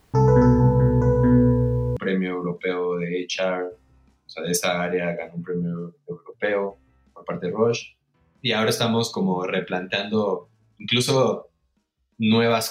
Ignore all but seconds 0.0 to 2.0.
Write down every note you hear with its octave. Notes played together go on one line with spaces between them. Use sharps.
C2 A4
B4
B2
A4
C2
B2
C2 B4
B2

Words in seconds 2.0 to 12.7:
premio europeo de HR, o sea, de esa área ganó un premio europeo por parte de Roche. Y ahora estamos como replanteando incluso nuevas